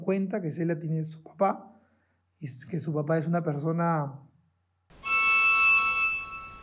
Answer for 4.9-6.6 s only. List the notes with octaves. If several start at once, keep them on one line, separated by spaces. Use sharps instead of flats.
C#6 E6